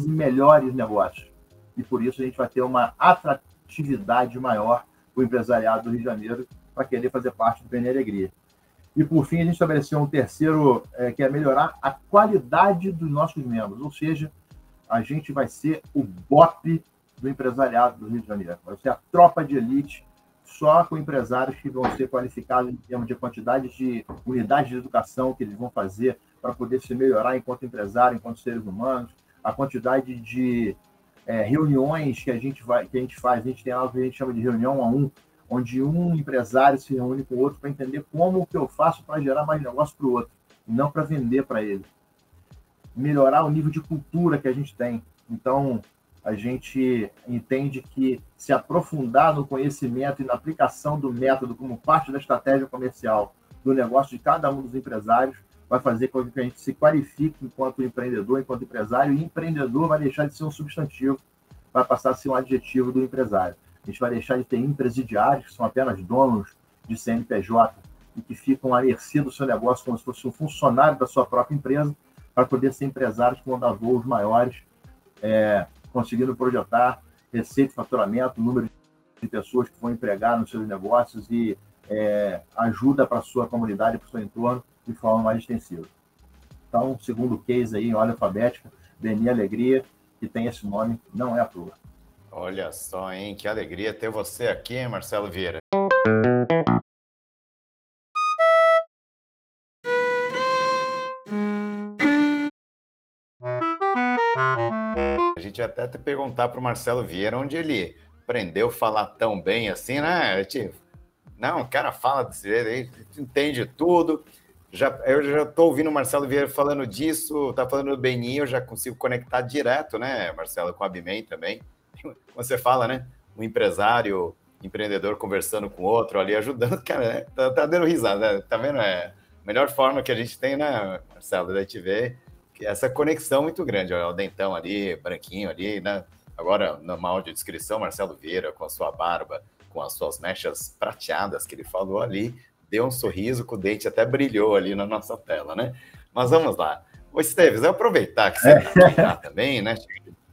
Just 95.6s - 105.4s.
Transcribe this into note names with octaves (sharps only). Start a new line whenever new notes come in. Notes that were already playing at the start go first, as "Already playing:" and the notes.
G3
C5
A2
B2
E3
A#1
D#6
E5
B4
C5
G#3
D4
B2
E4
G4
B3
A#4
C3
A#2
A3
C#2
F4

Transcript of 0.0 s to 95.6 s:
e melhores negócios. E por isso a gente vai ter uma atratividade maior para o empresariado do Rio de Janeiro para querer fazer parte do PN Alegria. E por fim, a gente estabeleceu um terceiro, é, que é melhorar a qualidade dos nossos membros, ou seja, a gente vai ser o BOP do empresariado do Rio de Janeiro. Vai ser a tropa de elite só com empresários que vão ser qualificados em termos de quantidade de unidades de educação que eles vão fazer para poder se melhorar enquanto empresário, enquanto seres humanos, a quantidade de é, reuniões que a gente vai, que a gente faz, a gente tem algo que a gente chama de reunião a um, onde um empresário se reúne com o outro para entender como que eu faço para gerar mais negócio para o outro, não para vender para ele. Melhorar o nível de cultura que a gente tem. Então, a gente entende que se aprofundar no conhecimento e na aplicação do método como parte da estratégia comercial do negócio de cada um dos empresários vai fazer com que a gente se qualifique enquanto empreendedor, enquanto empresário, e empreendedor vai deixar de ser um substantivo, vai passar a ser um adjetivo do empresário. A gente vai deixar de ter empresidiários, que são apenas donos de CNPJ e que ficam à mercê do seu negócio como se fosse um funcionário da sua própria empresa, para poder ser empresários que vão dar voos maiores é, conseguindo projetar receita faturamento, número de pessoas que vão empregar nos seus negócios e é, ajuda para a sua comunidade, para o seu entorno, de forma mais extensiva. Então, segundo case aí, em ordem alfabética, Beni Alegria, que tem esse nome, não é à toa. Olha só, hein? Que alegria ter você aqui, Marcelo Vieira.